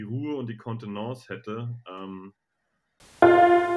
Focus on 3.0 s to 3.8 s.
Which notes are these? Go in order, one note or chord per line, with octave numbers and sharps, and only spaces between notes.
F4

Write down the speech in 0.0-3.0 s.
Ruhe und die Kontenance hätte. Ähm,